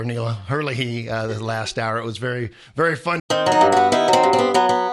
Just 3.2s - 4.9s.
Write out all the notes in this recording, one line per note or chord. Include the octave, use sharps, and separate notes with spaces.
D#3 C4
F#3
D#4
G2
B3 F#4
D#3 E4
F#3
C4
G2
C4
B3
F#3 B3
B3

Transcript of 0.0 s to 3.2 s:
Neil Hurley, uh, the last hour. It was very very fun